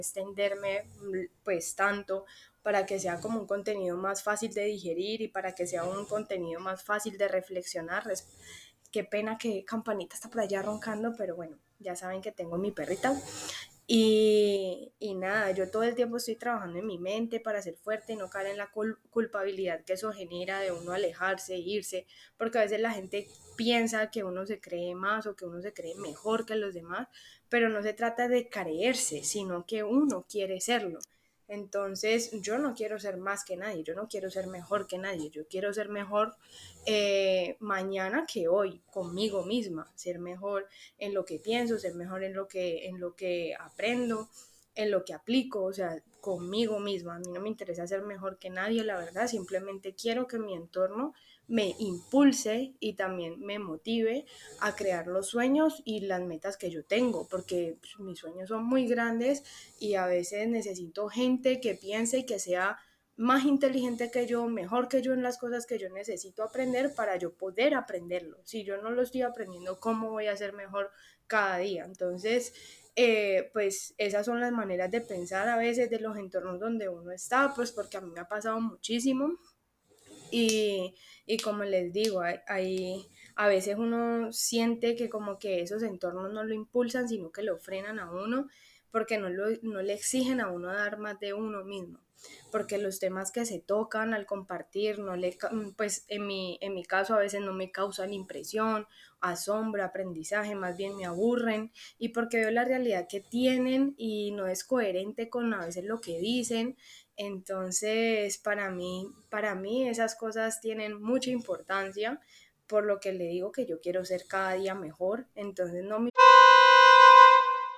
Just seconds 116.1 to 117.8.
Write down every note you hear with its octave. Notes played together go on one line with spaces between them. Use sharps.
B4 C5